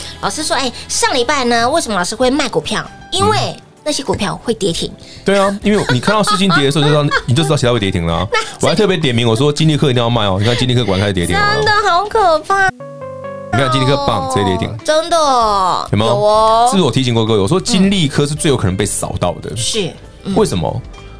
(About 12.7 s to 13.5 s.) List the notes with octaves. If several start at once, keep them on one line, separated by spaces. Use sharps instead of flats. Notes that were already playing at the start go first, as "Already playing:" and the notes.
Already playing: B3
D3 C#5
G2 C5
G3 C#5